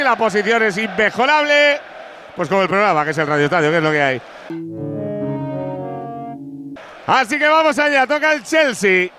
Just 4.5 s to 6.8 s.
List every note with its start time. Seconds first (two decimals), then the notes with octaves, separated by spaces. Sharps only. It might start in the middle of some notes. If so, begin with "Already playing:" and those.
Already playing: E3
4.63 A2
4.78 D3
4.92 G#3
5.20 C#3 D#4
5.49 F#3
5.77 A#3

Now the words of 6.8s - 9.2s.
Así que vamos allá. Toca el Chelsea.